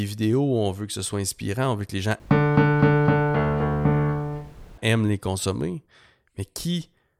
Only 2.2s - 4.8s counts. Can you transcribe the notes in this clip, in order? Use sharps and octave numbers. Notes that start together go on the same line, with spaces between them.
D3
D3
D3
D3
D2
D2
D3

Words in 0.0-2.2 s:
vidéos, on veut que ce soit inspirant, on veut que les gens